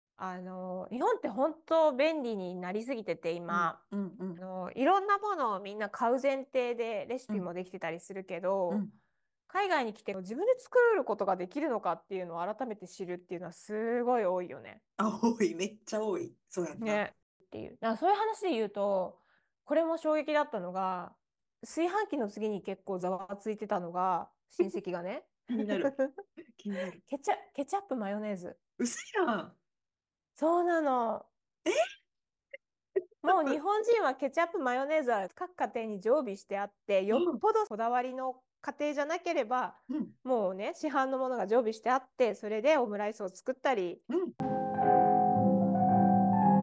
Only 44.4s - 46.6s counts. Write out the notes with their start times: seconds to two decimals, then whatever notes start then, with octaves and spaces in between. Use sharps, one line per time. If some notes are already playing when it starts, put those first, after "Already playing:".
Already playing: E3 G#3 C4 G5
44.74 G5
44.81 E3 G#3 C4 F#5
45.35 A2 E3 G3 C4
45.61 F5
45.75 F#5
45.88 A2 E3 G3 C4 G5
46.33 A5
46.42 D#3 G3 C4 G#5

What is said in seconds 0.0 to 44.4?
あの、日本って本当便利になりすぎてて今、うん、うん、あの、いろんなものをみんな買う前提でレシピもできてたりするけど、うん。海外に来て自分で作ることができるのかっていうのを改めて知るっていうのはすごい多いよね。あ、多い、めっちゃ多い。そうやんな。ね。っていう。だからそういう話で言うと、これも衝撃だったのが、炊飯器の次に結構ざわついてたのが、親戚がね。気になる。気になる。ケチャ、ケチャップマヨネーズ。嘘やん。そうなの。もう日本人はケチャップマヨネーズは各家庭に常備してあって、よっぽどこだわりの家庭じゃなければ、うん。もうね、市販のものが常備してあって、それでオムライスを作ったり、うん。